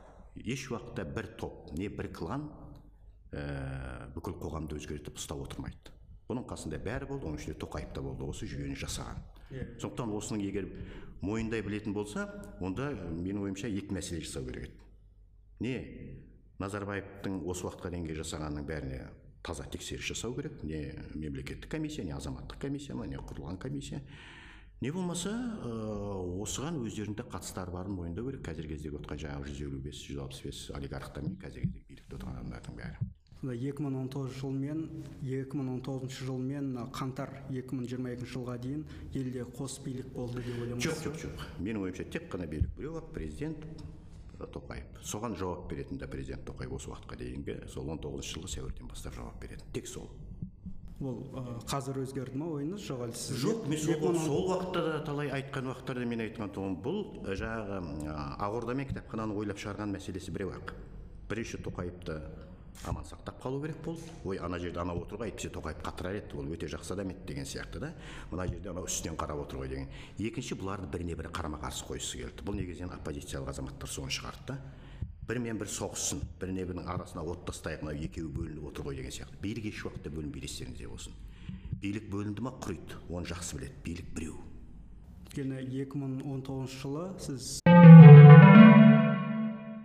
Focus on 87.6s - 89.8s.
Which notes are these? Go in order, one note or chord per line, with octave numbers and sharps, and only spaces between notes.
F3
E3
D3
D3
E3
G3
A3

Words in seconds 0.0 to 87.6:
еш уақытта бір топ не бір клан ә, бүкіл қоғамды өзгертіп ұстап отырмайды. Бұның қасында бәрі болды оның ішінде тоқаев та болды осы жүйені жасаған. Yeah. сондықтан осының егер мойындай білетін болса онда менің ойымша екі мәселе жасау керек еді. Не назарбаевтың осы уақытқа дейінгі жасағанының бәріне таза тексеріс жасау керек не мемлекеттік комиссия не азаматтық комиссия ма не құрылған комиссия. Не болмаса ә, осыған өздерінің де қатыстары барын мойындау керек. Қазіргі кездегі отқан жаңағы жүз елу бес жүз алпыс бес олигархтар мен қазіргі кездегі билікте отырған адамдардың бәрі. Сонда екі мың он тоғызыншы жыл мен екі мың он тоғызыншы жыл мен қаңтар екі мың жиырма екінші жылға дейін елде қос билік болды деп ойлаймын жоқ жоқ жоқ. Менің ойымша тек қана билік біреу ақ президент тоқаев соған жауап беретін да президент тоқаев осы уақытқа дейінгі сол он тоғызыншы жылғы сәуірден бастап жауап беретін. Тек сол. Ол қазір өзгерді ма ойыңыз? Жоқ әлде сіз жоқ мен сол, сол уақытта да талай айтқан уақыттарда мен айтқан тұғым бұл жаңағы ақорда мен кітапхананы ойлап шығарған мәселесі біреу ақ. Бірінші тоқаевты аман сақтап қалу керек болды. Ой ана жерде анау отыр ғой әйтпесе тоқаев қатырар еді. Ол өте жақсы адам еді деген сияқты да. Мына жерде анау үстінен қарап отыр ғой деген. Екінші бұларды біріне бірі қарама қарсы қойғысы келді. Бұл негізінен оппозициялық азаматтар соны шығарды да. Бірімен бірі соғыссын біріне бірінің арасына от тастайық мынау екеуі бөлініп отыр ғой деген сияқты. Билік еш уақытта бөлінбейді естеріңізде болсын. Билік бөлінді ма? Құриды оны жақсы біледі. Билік біреу. Өйткені екі мың он тоғызыншы жылы сіз